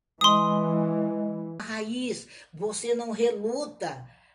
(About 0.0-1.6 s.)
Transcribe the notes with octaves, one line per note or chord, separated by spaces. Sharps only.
E3 G#3 D#5 C6 D#6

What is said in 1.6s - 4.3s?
raiz, você não reluta